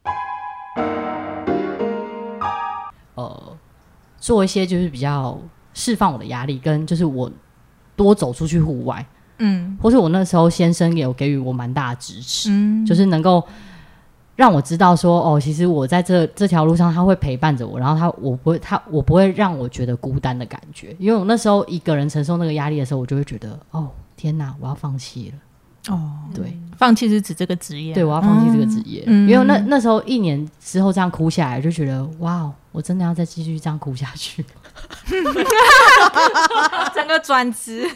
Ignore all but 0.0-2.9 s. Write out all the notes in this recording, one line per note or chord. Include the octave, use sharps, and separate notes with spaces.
G5 G#5 B5 C6
G1 D#2 A#3 D#4 F#5 E6
D#3 G3 C#4 F4 F#4
G#3 A#3 A#4
G5 G#5 A#5 D6 D#6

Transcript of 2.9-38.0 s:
呃做一些就是比较释放我的压力，跟就是我多走出去户外，嗯。或是我那时候先生也有给予我蛮大的支持，嗯，就是能够让我知道说，哦，其实我在这这条路上，他会陪伴着我，然后他我不会他我不会让我觉得孤单的感觉，因为我那时候一个人承受那个压力的时候，我就会觉得，哦，天哪，我要放弃了，哦，对。放弃是指这个职业。啊，对，我要放弃这个职业，嗯。因为那那时候一年之后这样哭下来，就觉得，哇哦，我真的要再继续这样哭下去，整个转职。